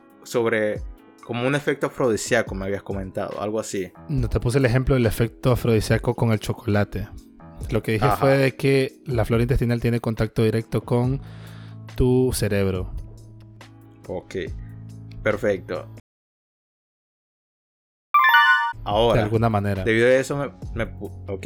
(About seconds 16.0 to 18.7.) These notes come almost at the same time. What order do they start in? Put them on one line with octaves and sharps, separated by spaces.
D6 C6 A6 A#5 F#6